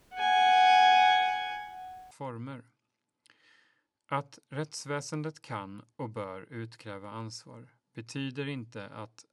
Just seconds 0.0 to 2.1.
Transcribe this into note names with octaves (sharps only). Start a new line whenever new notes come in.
F#5 G#5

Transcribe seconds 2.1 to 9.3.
former. Att rättsväsendet kan och bör utkräva ansvar betyder inte att